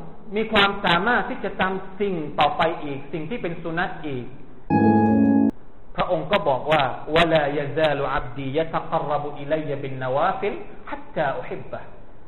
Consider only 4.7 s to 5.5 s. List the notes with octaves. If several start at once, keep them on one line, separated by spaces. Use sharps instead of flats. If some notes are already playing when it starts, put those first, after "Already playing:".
Already playing: G#2 E3 A3 G#5
A3
C#4